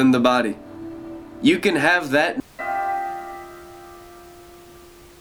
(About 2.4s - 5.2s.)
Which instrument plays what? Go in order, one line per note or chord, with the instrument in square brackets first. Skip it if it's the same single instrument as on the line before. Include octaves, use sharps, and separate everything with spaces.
[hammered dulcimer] F4 G4 D#5 E5